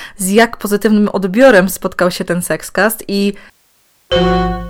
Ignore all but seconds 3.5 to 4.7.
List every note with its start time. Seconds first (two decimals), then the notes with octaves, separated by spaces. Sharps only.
4.12 G#1 F3 F#4 C5